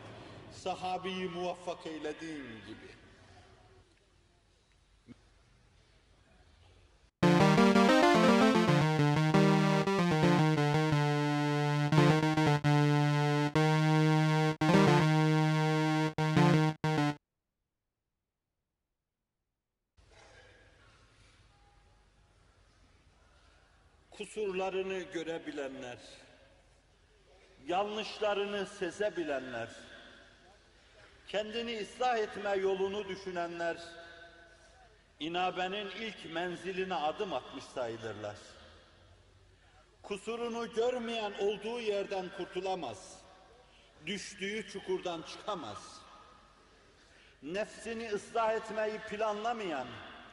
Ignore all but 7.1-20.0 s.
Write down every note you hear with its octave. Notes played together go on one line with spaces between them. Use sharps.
D3 F3
D#3 G3
G3 A#3
G3 A#3
C4 D#4
D4 F4
F3 A3
C4
G3 A#3
A3 C4
F3 A3
D3 F3
D#3
D3
D#3
D#3 G3
G3
F3
D#3
D3 F3
D#3
D3
D#3
D3
D#3
D3 F3
D#3
D#3
D#3
D3
D3
D#3
D#3
F3
D#3 G3
D3 F3
D#3
D#3
D3 F3
D#3
D#3
D3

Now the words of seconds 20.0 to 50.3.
Kusurlarını görebilenler, yanlışlarını sezebilenler, kendini ıslah etme yolunu düşünenler, inabenin ilk menziline adım atmış sayılırlar. Kusurunu görmeyen olduğu yerden kurtulamaz. Düştüğü çukurdan çıkamaz. Nefsini ıslah etmeyi planlamayan,